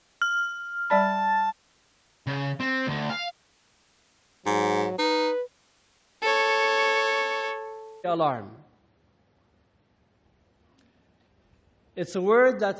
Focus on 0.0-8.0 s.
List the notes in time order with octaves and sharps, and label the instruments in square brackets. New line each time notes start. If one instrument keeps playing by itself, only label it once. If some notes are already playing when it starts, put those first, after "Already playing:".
[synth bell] F6
[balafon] G3 D5 B5 [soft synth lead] A5
[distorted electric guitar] C#3
C4
D2
F5
[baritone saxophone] G#2 [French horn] F#3
[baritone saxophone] D#4 [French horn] B4
[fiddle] A4 C#5